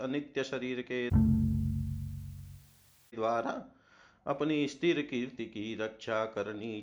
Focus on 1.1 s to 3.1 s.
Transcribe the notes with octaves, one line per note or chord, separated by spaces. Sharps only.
F#1 C2 A3